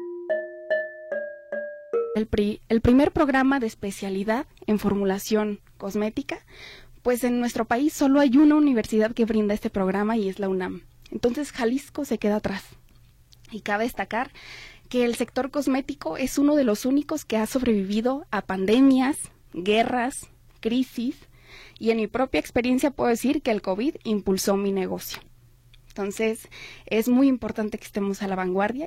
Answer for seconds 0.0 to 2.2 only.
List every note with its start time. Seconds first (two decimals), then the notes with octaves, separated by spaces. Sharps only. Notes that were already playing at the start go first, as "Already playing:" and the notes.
Already playing: F4
0.30 D#5
0.71 D#5
1.12 D5
1.52 D5
1.93 A#4